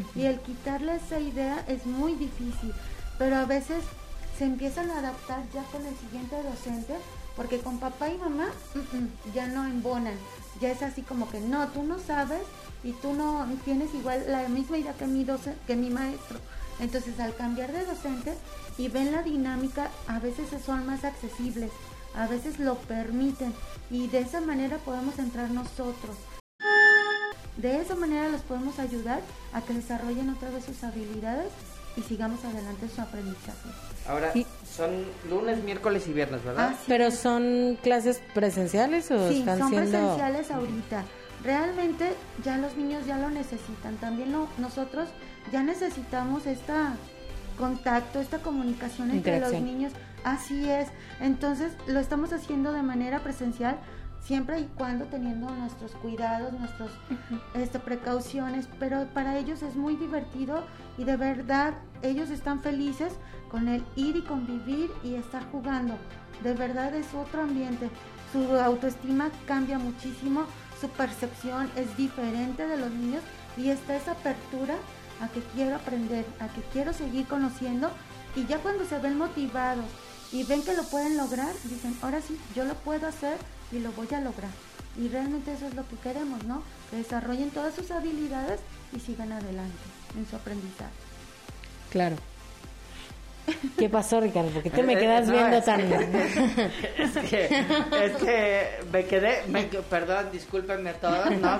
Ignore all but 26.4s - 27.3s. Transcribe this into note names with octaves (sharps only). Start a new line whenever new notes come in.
G#4 A6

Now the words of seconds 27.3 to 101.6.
De esa manera los podemos ayudar a que desarrollen otra vez sus habilidades y sigamos adelante su aprendizaje. Ahora, son lunes, miércoles y viernes, ¿verdad? Ah, sí. ¿Pero son clases presenciales o Sí, están son siendo...? presenciales ahorita. Realmente ya los niños ya lo necesitan. También lo- nosotros ya necesitamos esta contacto, esta comunicación entre los niños. Así es. Entonces lo estamos haciendo de manera presencial siempre y cuando teniendo nuestros cuidados, nuestras este, precauciones, pero para ellos es muy divertido y de verdad ellos están felices con el ir y convivir y estar jugando. De verdad es otro ambiente. Su autoestima cambia muchísimo, su percepción es diferente de los niños y está esa apertura a que quiero aprender, a que quiero seguir conociendo y ya cuando se ven motivados y ven que lo pueden lograr, dicen, ahora sí, yo lo puedo hacer y lo voy a lograr. Y realmente eso es lo que queremos, ¿no? Que desarrollen todas sus habilidades y sigan adelante en su aprendizaje. Claro. ¿Qué pasó, Ricardo? ¿Por qué te me Eh, quedas no, viendo es tan...? Es que, es que me quedé, me- perdón, discúlpenme a todos, ¿no?